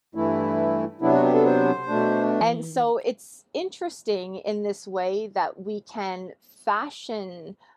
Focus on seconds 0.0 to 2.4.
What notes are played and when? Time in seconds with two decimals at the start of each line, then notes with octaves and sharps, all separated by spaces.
0.15 G2 E3 A3 E4
1.01 C3 F#3 B3 D4 E4
1.12 F#4
1.23 G4
1.34 A4
1.45 C5
1.88 B2 A3 D4